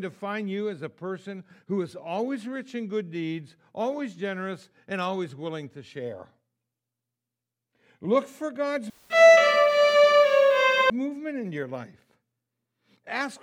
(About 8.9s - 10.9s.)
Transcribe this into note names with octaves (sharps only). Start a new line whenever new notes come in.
E5
D5
D5
C#5
C5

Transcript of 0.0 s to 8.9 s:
define you as a person who is always rich in good deeds, always generous, and always willing to share? Look for God's